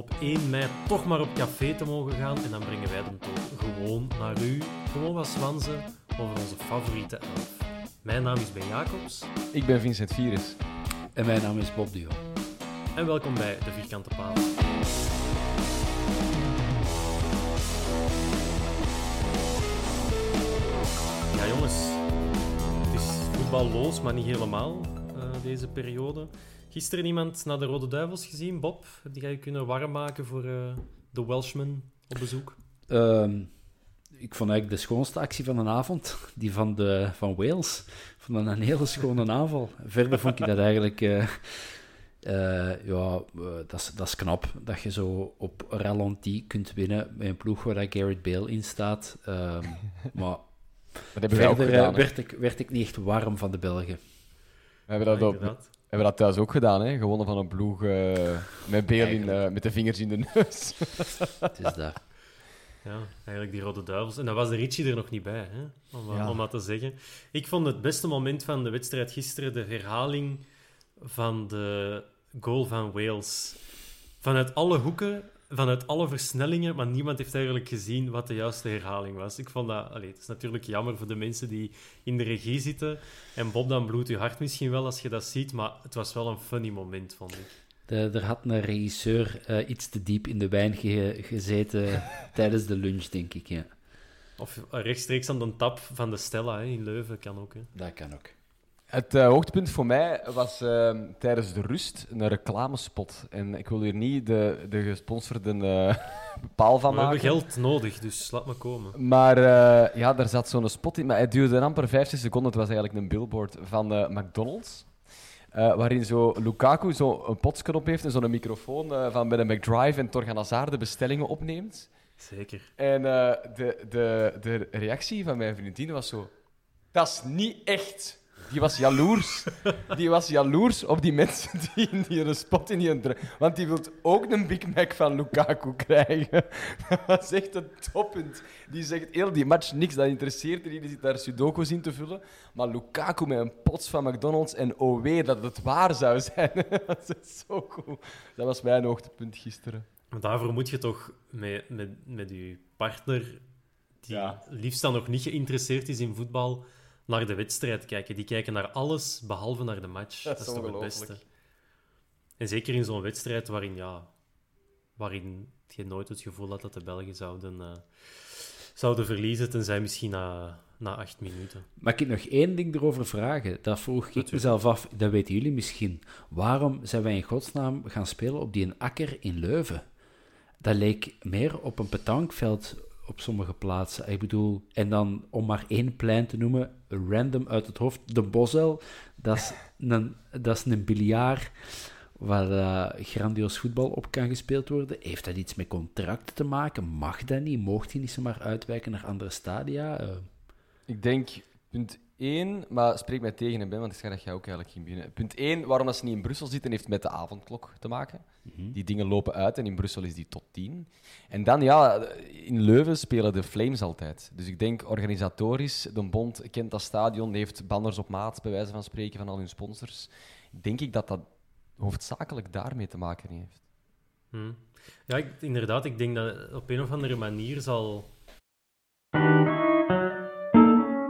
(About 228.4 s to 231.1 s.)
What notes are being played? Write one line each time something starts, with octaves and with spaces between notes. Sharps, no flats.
D#3 D4 F#4 G4 B4
D#4 E4 C#6
F#3
D5
A#3 D#4 A4
C#4